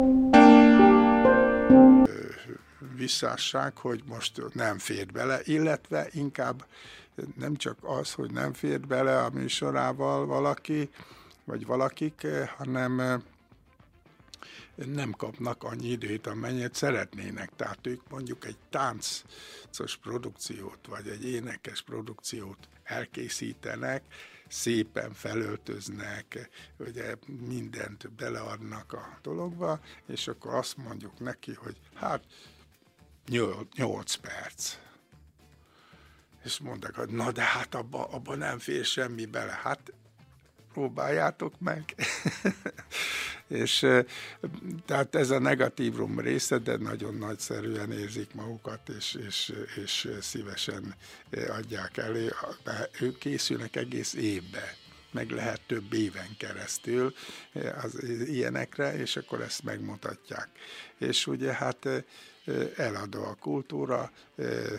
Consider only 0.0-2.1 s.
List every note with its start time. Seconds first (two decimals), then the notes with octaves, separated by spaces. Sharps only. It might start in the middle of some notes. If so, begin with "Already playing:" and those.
Already playing: C4
0.33 A#3 D4 G5
0.79 G4
1.25 C5
1.70 C4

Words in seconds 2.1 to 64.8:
visszásság, hogy most nem fér bele, illetve inkább nem csak az, hogy nem fér bele a műsorával valaki, vagy valakik, hanem nem kapnak annyi időt, amennyit szeretnének. Tehát ők mondjuk egy táncos produkciót, vagy egy énekes produkciót elkészítenek, szépen felöltöznek, ugye mindent beleadnak a dologba, és akkor azt mondjuk neki, hogy hát 8 perc. És mondják, hogy na de hát abba, abba nem fér semmi bele. Hát próbáljátok meg. és tehát ez a negatívum része, de nagyon nagyszerűen érzik magukat, és, és, és szívesen adják elő. Ők készülnek egész évbe meg lehet több éven keresztül az ilyenekre, és akkor ezt megmutatják. És ugye hát eladó a kultúra,